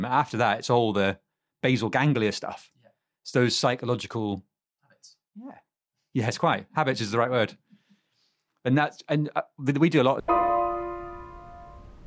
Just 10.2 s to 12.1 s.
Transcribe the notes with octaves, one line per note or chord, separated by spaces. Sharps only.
F4 D5 F5 B5 C6 D#6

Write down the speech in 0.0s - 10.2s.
After that, it's all the basal ganglia stuff. Yeah. It's those psychological. Yeah. Yes, quite. Habits is the right word and that's and uh, we do a lot.